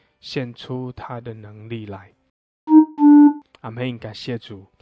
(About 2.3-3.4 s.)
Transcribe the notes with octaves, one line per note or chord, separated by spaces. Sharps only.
D#4
D4